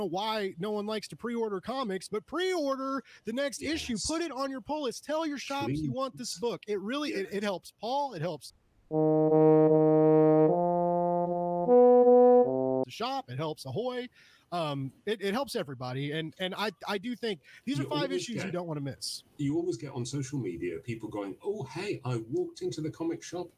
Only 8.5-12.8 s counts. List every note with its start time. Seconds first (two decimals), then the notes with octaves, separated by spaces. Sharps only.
8.92 D#3
9.31 D#3
9.71 D#3
10.49 F3
11.27 F3
11.67 B3
12.05 B3
12.45 C3